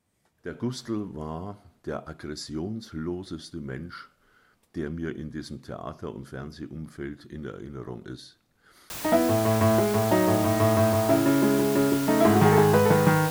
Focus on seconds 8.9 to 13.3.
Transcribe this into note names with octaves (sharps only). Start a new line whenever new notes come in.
D#4
B3 E4
A2
A2
A2
G#3
A2
F#3 D#4
A2
A2
A2
A2
A2
C#3 E4
C#3
G#3
C#3
C#3
C#3
A3 D#4
G#2 E4
F#4
D#3 G#4
A4
G#2 G#4
G#2 B4
A4
D#3 B4
D#3